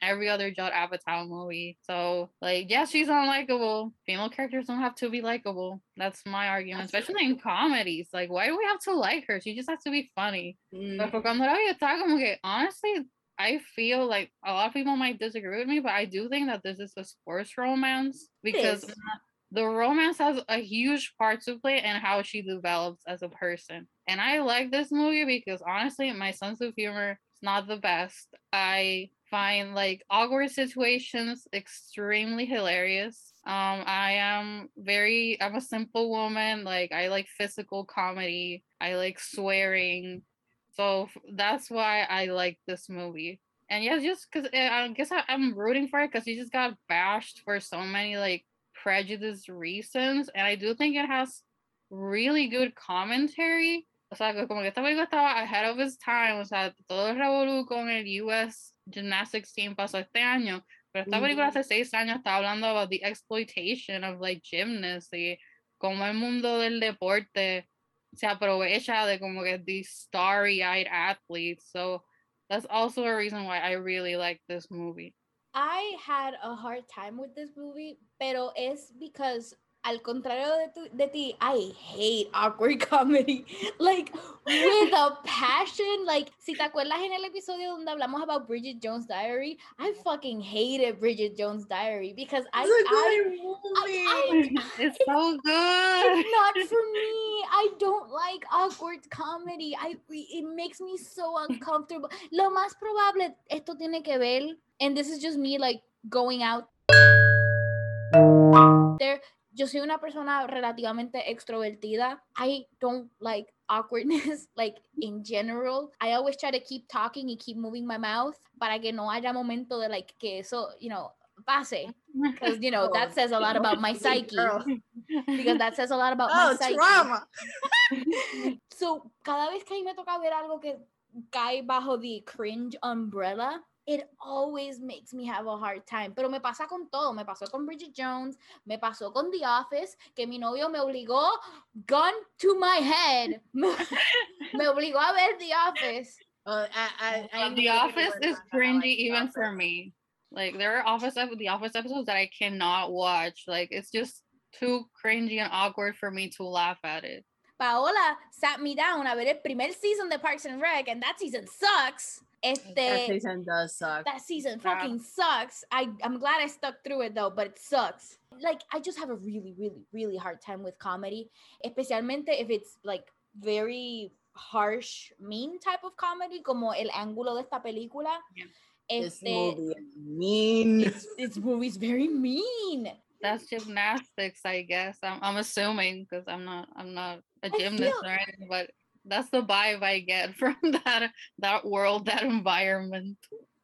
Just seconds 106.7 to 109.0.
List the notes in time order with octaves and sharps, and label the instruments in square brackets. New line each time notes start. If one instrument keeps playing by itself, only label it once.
[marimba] A2 [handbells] D5 G#6
[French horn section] D#3 [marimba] E5
[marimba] B5 C#6 D#6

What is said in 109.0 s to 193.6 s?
there. Yo soy una persona relativamente extrovertida. I don't like awkwardness like in general. I always try to keep talking and keep moving my mouth para que no haya momento de like que eso, you know, pase because you know that says a lot about my psyche because that says a lot about my Oh, psyche. trauma. So, cada vez que a mí me toca ver algo que cae bajo the cringe umbrella, it always makes me have a hard time. Pero me pasa con todo. Me pasó con Bridget Jones, me pasó con The Office, que mi novio me obligó, gun to my head, me, me obligó a ver The Office. Oh, I, I, I the Office is cringy like The even for me. Like there are office the office episodes that I cannot watch. Like it's just too cringy and awkward for me to laugh at it. Paola sat me down a ver el primer season de Parks and Rec, and that season sucks. Este, That season does suck. that season Yeah. fucking sucks. I I'm glad I stuck through it though, but it sucks. Like I just have a really really really hard time with comedy, especialmente if it's like very harsh, mean type of comedy, como el ángulo de esta película. Yeah. This movie is mean. it's, this movie's very mean. That's gymnastics, I guess. I'm I'm assuming because I'm not I'm not a I gymnast feel- or anything, but that's the vibe I get from that that world, that environment.